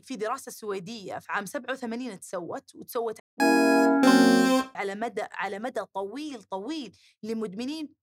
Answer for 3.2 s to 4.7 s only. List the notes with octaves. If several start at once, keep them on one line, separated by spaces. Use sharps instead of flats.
G3 A#3 C#4 E4 G#5
F#3 A#3 C4 C5